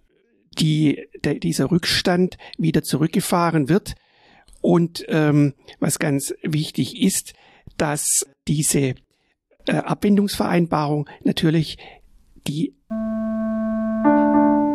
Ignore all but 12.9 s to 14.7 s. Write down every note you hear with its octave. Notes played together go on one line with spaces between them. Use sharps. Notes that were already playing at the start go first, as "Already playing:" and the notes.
Already playing: A3
D4
D4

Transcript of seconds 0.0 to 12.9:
die, der, dieser Rückstand wieder zurückgefahren wird. Und ähm, was ganz wichtig ist, dass diese äh, Abwendungsvereinbarung natürlich die